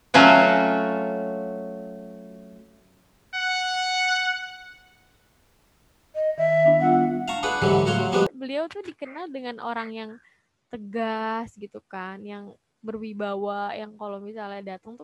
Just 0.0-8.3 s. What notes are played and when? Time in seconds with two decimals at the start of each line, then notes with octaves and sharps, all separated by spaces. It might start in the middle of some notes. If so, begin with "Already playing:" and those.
0.14 F#3 A3 C#4 F4 F#4
3.35 F#5
6.15 D#5
6.38 D#3 E5
6.65 B3 D4 E4
6.81 G3 F4 F#5 E6
7.28 F5 A5 A#5 C#6
7.43 D4 G#4 B4 F#5 B5
7.62 G#2 B2 D3 E3 F#3 G3
7.86 A2 F#3 F#4 C#5 F5 C6
7.99 F#3
8.12 F3 G3 G#3 B3 D4 B4